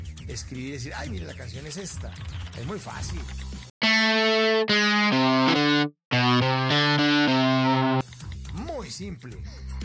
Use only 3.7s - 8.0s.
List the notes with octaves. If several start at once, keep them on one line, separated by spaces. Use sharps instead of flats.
A3
G#3
C3
E3
D3
B2
C3
D3
D3
C3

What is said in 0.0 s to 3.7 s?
escribir y decir, ay, mire, la canción es esta. Es muy fácil.